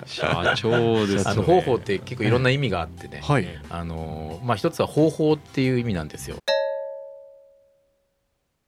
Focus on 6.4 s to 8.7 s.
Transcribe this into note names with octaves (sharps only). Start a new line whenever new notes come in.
C#5 D#5 A5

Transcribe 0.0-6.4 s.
社長です、ね。あの方法って結構いろんな意味があってね、はいあのまあ、一つは方法っていう意味なんですよ。